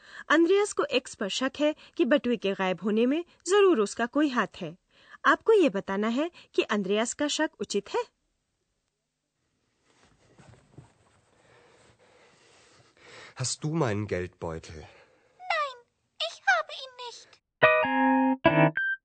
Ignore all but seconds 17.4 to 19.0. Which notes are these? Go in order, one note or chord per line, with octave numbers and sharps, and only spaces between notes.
B4 D#5 D6 D#6
C4 G#5 A#5
D#3 C4 D4 E4
G6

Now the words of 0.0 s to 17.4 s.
अंद्रयास को एक्स पर शक है कि बटुए के गायब होने में ज़रूर उसका कोई हाथ है। आपको ये बताना है कि अंद्रयास का शक उचित है? Hast du meinen Geldbeutel? Nein, ich habe ihn nicht.